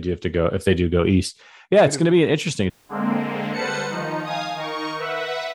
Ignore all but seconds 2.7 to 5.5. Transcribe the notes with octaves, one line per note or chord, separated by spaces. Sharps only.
D3 G#3 A#3 C4
G3 B4 C5 F#5 A5 C#7
D#3 F3 D#4
F5 G#5 D#6
D#3 D#4 A#4 C#6
B4 E5 F#5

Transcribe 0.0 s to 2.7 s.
do have to go. If they do go east, yeah, it's going to be an interesting.